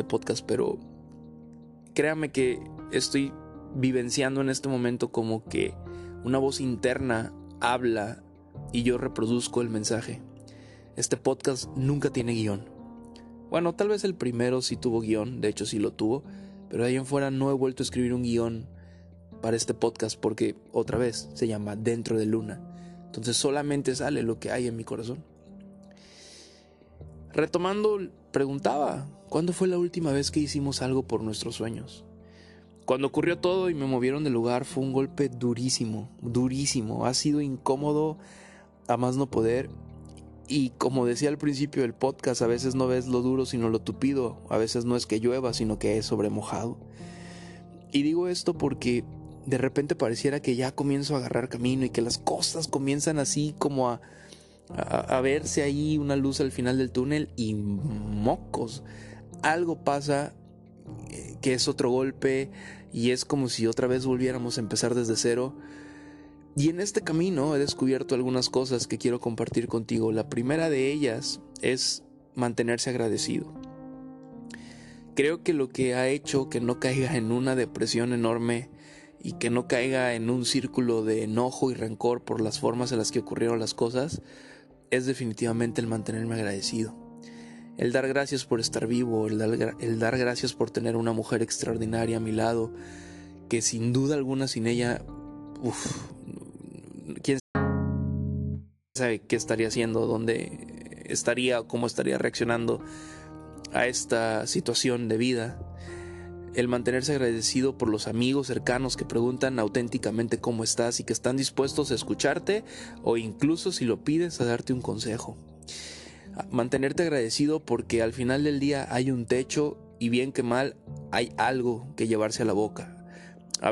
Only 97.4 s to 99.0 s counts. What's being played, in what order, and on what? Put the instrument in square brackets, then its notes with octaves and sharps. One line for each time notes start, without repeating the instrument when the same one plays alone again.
[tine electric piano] F2 C#3 G#3